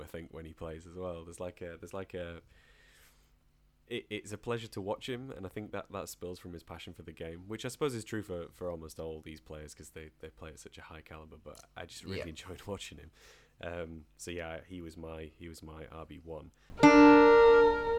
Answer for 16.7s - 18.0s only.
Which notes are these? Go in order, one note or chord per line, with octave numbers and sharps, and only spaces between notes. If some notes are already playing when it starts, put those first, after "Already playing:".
D4 A#4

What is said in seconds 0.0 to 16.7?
I think when he plays as well. There's like a there's like a it, it's a pleasure to watch him, and I think that that spills from his passion for the game, which I suppose is true for, for almost all these players because they, they play at such a high caliber. But I just really Yeah. enjoyed watching him. Um, so yeah, he was my he was my RB one,